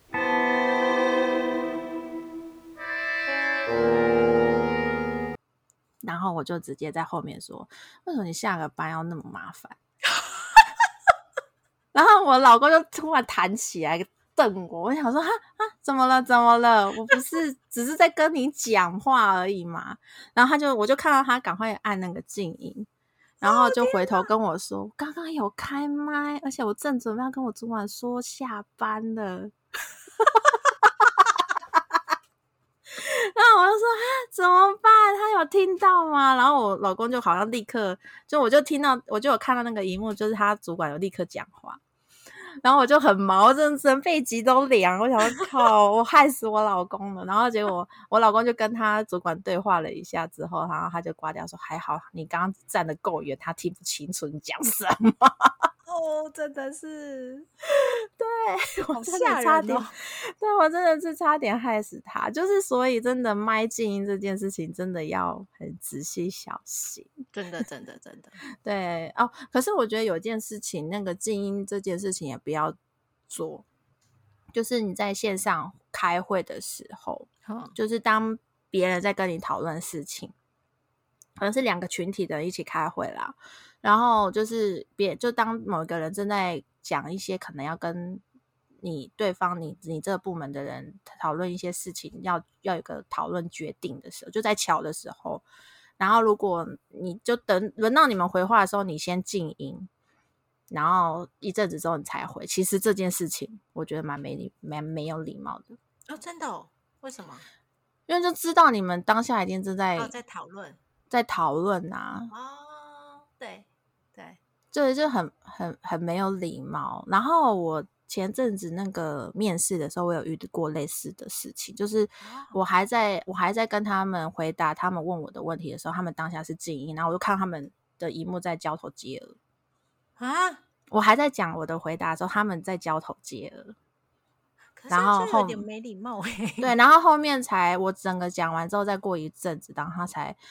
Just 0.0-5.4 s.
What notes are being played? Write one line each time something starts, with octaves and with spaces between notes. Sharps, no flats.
B3 E4 G4 C5 A5
E4 C5 D5
C#4
D#2 A#2 B3 G#4 A#4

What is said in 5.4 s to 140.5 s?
然后我就直接在后面说：“为什么你下个班要那么麻烦？”然后我老公就突然弹起来瞪我，我想说：“哈啊，怎么了？怎么了？我不是只是在跟你讲话而已嘛。”然后他就我就看到他赶快按那个静音。然后就回头跟我说，刚刚有开麦，而且我正准备要跟我主管说下班了。然后我就说啊，怎么办？他有听到吗？然后我老公就好像立刻，就我就听到，我就有看到那个荧幕，就是他主管有立刻讲话。然后我就很毛，真整背脊都凉。我想说，靠，我害死我老公了。然后结果我老公就跟他主管对话了一下之后，然后他就挂掉说：“还好你刚刚站得够远，他听不清楚你讲什么。哦，真的是，对我真的差点，对我真的是差点害死他。就是所以真的麦静音这件事情，真的要很仔细小心。真的，真的，真的，对哦，可是我觉得有一件事情，那个静音这件事情也不要做，就是你在线上开会的时候，嗯就是当别人在跟你讨论事情，可能是两个群体的人一起开会啦，然后就是别就当某一个人正在讲一些可能要跟你对方你你这个部门的人讨论一些事情，要要有个讨论决定的时候，就在巧的时候，然后如果你就等轮到你们回话的时候，你先静音。然后一阵子之后你才回，其实这件事情我觉得蛮没礼、蛮没有礼貌的。哦，真的哦，为什么？因为就知道你们当下一定正在、哦，在讨论在讨论啊，哦，对对，就很很很没有礼貌。然后我前阵子那个面试的时候，我有遇过类似的事情，就是我还在我还在跟他们回答他们问我的问题的时候，他们当下是静音，然后我就看他们的荧幕在交头接耳啊。我还在讲我的回答的时候，他们在交头接耳。然后有点没礼貌哎， 对，然后后面才我整个讲完之后，再过一阵子，然后他才